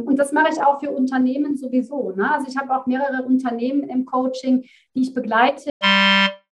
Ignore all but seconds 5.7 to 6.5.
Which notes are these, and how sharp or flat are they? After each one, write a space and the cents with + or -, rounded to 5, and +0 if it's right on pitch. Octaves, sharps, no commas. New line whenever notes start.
G3 +0 C6 +0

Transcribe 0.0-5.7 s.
und das mache ich auch für Unternehmen sowieso. Ne? Also ich habe auch mehrere Unternehmen im Coaching, die ich begleite